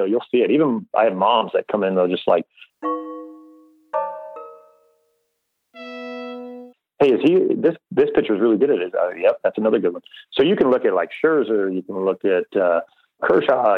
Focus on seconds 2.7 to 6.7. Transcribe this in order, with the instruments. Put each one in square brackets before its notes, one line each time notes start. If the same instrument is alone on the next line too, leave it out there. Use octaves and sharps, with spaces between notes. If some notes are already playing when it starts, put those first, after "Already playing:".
[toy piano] D#4 B4 F5 C#6
C5 C#5 D#5 A5 A#5 D6
A#4
[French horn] B3 [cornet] E5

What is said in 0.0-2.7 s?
You'll see it. Even I have moms that come in. They're just like,